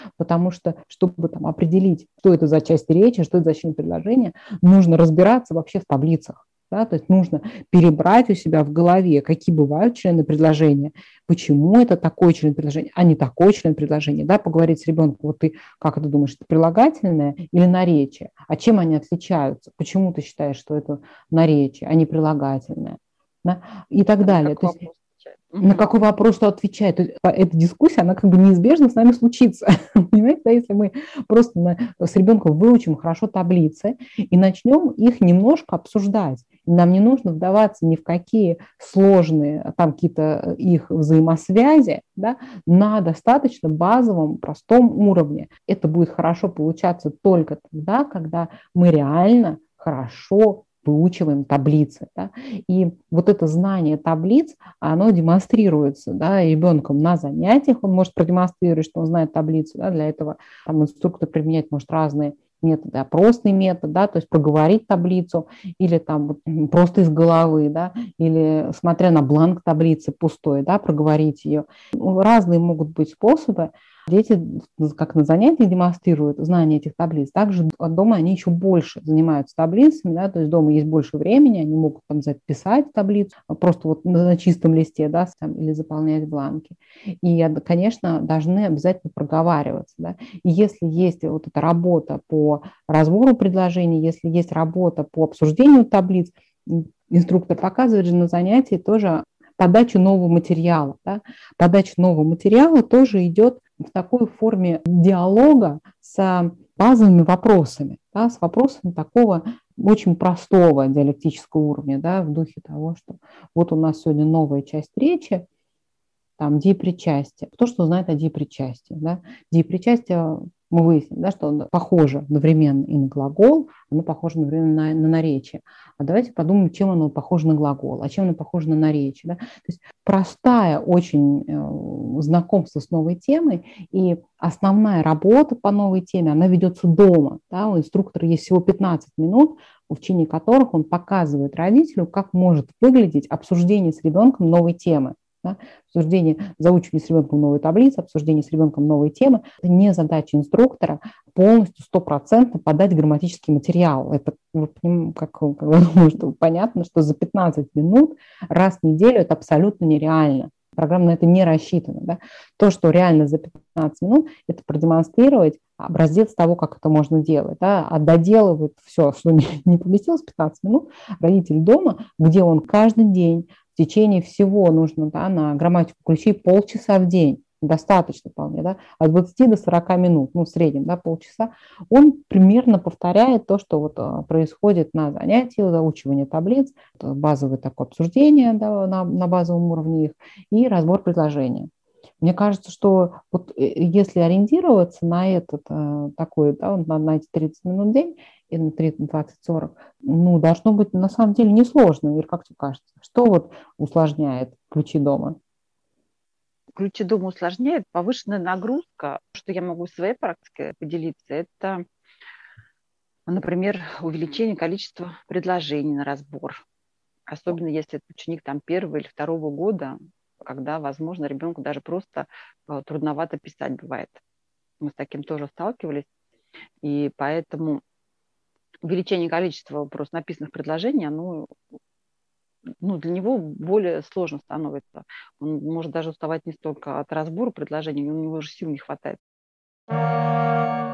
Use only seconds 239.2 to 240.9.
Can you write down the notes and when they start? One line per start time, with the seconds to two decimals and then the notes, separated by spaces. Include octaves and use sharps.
239.91 D#3 A#3 C#5 D5 F#5